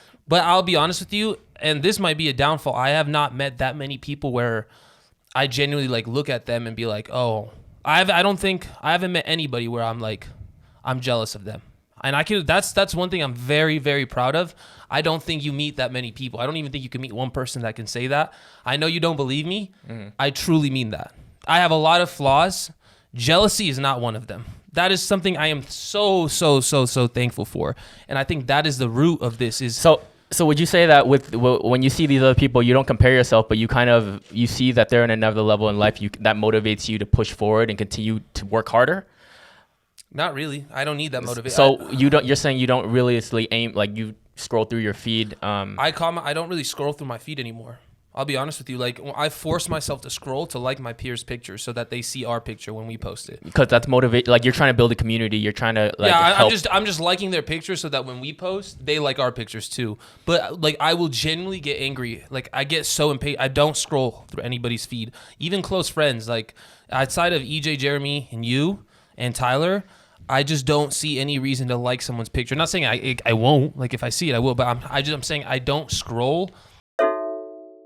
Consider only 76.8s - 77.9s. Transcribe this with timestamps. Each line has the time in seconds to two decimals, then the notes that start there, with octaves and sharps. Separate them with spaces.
76.99 D#4 F#4 A4 C#5 E5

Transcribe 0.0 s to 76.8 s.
But I'll be honest with you, and this might be a downfall. I have not met that many people where I genuinely like look at them and be like, oh, I've I don't think I haven't met anybody where I'm like, I'm jealous of them. And I can that's that's one thing I'm very very proud of. I don't think you meet that many people. I don't even think you can meet one person that can say that. I know you don't believe me. Mm-hmm. I truly mean that. I have a lot of flaws. Jealousy is not one of them. That is something I am so so so so thankful for. And I think that is the root of this is So, so would you say that with when you see these other people, you don't compare yourself, but you kind of you see that they're in another level in life, you that motivates you to push forward and continue to work harder. Not really. I don't need that motivation. So you don't. You're saying you don't realistically aim like you scroll through your feed. Um, I comment. I don't really scroll through my feed anymore. I'll be honest with you. Like I force myself to scroll to like my peers' pictures so that they see our picture when we post it. because that's motivate. Like you're trying to build a community. You're trying to like yeah, I, I'm just I'm just liking their pictures so that when we post, they like our pictures too. But like I will genuinely get angry. Like I get so impatient. I don't scroll through anybody's feed, even close friends. Like outside of EJ, Jeremy, and you and Tyler. I just don't see any reason to like someone's picture. not saying I I won't. Like if I see it, I will. But I'm I just I'm saying I don't scroll